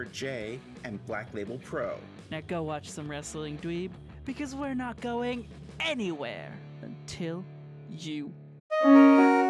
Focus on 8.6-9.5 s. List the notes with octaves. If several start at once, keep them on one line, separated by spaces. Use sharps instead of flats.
D#5
C#4
A#4
F#4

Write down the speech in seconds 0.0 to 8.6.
J, and Black Label Pro. Now go watch some wrestling, dweeb, because we're not going anywhere until you